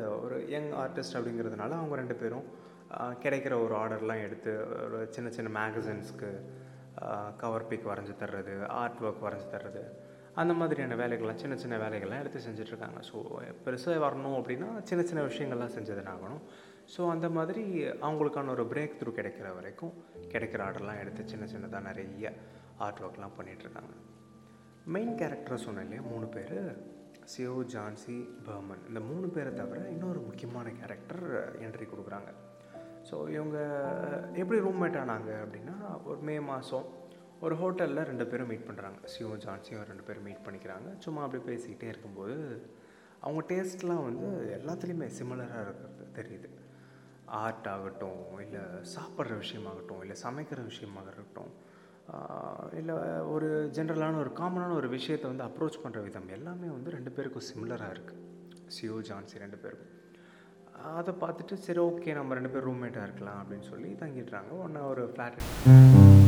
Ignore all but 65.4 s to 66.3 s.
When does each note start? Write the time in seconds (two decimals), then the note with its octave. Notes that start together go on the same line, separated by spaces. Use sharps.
65.65 C3
65.93 G2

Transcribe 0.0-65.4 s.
ஒரு யங் ஆர்டிஸ்ட் அப்படிங்கிறதுனால அவங்க ரெண்டு பேரும் கிடைக்கிற ஒரு ஆர்டர்லாம் எடுத்து ஒரு சின்ன சின்ன மேகசின்ஸ்க்கு கவர் பிக் வரைஞ்சி தர்றது ஆர்ட் ஒர்க் வரைஞ்சி தர்றது அந்த மாதிரியான வேலைகள்லாம் சின்ன சின்ன வேலைகள்லாம் எடுத்து செஞ்சிட்ருக்காங்க. ஸோ பெருசாக வரணும் அப்படின்னா சின்ன சின்ன விஷயங்கள்லாம் செஞ்சதுனாகணும் ஸோ அந்த மாதிரி அவங்களுக்கான ஒரு பிரேக் த்ரூ கிடைக்கிற வரைக்கும் கிடைக்கிற ஆர்டர்லாம் எடுத்து சின்ன சின்னதாக நிறைய ஆர்ட் ஒர்க்லாம் பண்ணிகிட்ருக்காங்க மெயின் கேரக்டர் சொன்னேன் இல்லையா மூணு பேர் சியோ ஜான்சி பர்மன் இந்த மூணு பேரை தவிர இன்னொரு முக்கியமான கேரக்டர் என்ட்ரி கொடுக்குறாங்க. ஸோ இவங்க எப்படி ரூம்மேட் ஆனாங்க அப்படின்னா ஒரு மே மாதம் ஒரு ஹோட்டலில் ரெண்டு பேரும் மீட் பண்ணுறாங்க சிவம் ஜான்சியும் ரெண்டு பேரும் மீட் பண்ணிக்கிறாங்க. சும்மா அப்படியே பேசிக்கிட்டே இருக்கும்போது அவங்க டேஸ்ட்லாம் வந்து எல்லாத்துலேயுமே சிமிலராக இருக்கிறது தெரியுது. ஆர்ட் ஆகட்டும் இல்லை சாப்பிட்ற விஷயமாகட்டும் இல்லை சமைக்கிற விஷயமாக இருக்கட்டும் இல்லை ஒரு ஜென்ரலான ஒரு காமனான ஒரு விஷயத்தை வந்து அப்ரோச் பண்ணுற விதம் எல்லாமே வந்து ரெண்டு பேருக்கும் சிமிலராக இருக்குது சியோ ஜான்சி ரெண்டு பேருக்கும். அதை பார்த்துட்டு சரி ஓகே நம்ம ரெண்டு பேரும் ரூம்மேட்டாக இருக்கலாம் அப்படின்னு சொல்லி தங்கிட்டுறாங்க ஒன்றா ஒரு ஃப்ளாட்